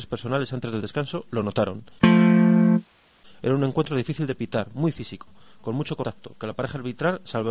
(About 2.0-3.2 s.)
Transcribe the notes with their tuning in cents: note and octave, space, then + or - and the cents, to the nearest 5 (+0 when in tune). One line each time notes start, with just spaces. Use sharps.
F3 +0 A3 +0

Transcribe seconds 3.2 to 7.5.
Era un encuentro difícil de pitar, muy físico, con mucho contacto, que la pareja arbitral, salvo